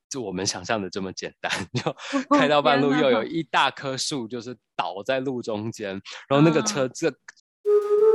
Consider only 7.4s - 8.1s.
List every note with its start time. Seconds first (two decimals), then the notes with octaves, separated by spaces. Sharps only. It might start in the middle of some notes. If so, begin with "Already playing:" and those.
7.66 G#4
7.82 G#4
7.99 A4